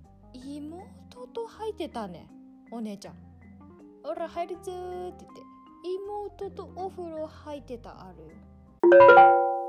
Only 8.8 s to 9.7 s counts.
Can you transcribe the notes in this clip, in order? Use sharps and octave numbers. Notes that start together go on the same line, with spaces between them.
F4
C#5
B5
B4
G5